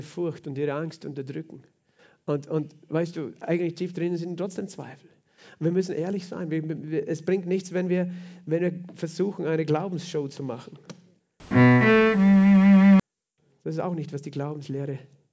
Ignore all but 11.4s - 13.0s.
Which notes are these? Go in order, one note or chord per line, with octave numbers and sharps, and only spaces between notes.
B2
A3
G3